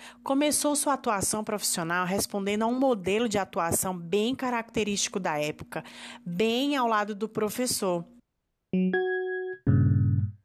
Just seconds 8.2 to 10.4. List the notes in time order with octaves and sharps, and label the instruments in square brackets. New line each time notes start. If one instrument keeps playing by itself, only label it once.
[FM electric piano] F#3
[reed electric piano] F#4 [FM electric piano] G#6
[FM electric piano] G2 A#2 [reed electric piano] C#3